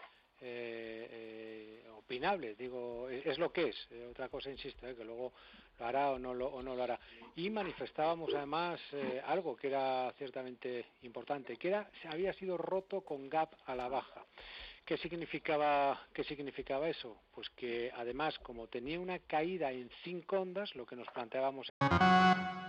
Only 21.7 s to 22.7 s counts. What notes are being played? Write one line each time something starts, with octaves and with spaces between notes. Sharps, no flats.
C#3
F2
F#3